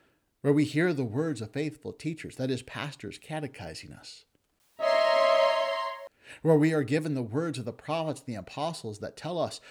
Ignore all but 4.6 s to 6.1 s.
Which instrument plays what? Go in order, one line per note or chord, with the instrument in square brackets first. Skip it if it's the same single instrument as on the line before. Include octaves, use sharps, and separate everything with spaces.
[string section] C#5 A#5 C6 [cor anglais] D#5 [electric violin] E5